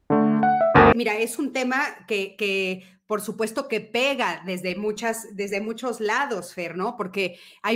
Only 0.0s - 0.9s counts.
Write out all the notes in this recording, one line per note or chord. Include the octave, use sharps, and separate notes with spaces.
D3 A3
F#5
E5
G1 D2 A#4 A5 D#6